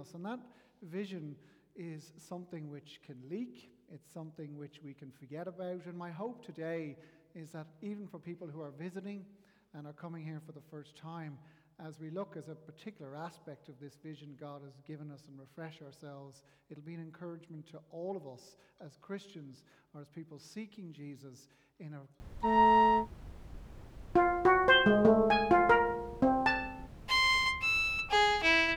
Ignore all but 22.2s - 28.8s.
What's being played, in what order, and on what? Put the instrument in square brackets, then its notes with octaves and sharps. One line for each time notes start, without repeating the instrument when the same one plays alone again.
[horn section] A3 A#5
[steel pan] F4
F#4
C5
G#3
A3
G#5
F4
A#4
C4
A5
[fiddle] C6
E6
G#4
E4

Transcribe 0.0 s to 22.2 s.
us. And that vision is something which can leak, it's something which we can forget about. And my hope today is that even for people who are visiting and are coming here for the first time, as we look as a particular aspect of this vision God has given us and refresh ourselves, it'll be an encouragement to all of us as Christians or as people seeking Jesus in a